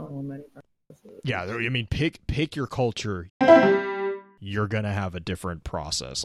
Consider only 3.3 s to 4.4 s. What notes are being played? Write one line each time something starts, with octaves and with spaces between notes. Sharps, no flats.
C4
E4
C4
G3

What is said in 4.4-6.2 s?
You're gonna have a different process.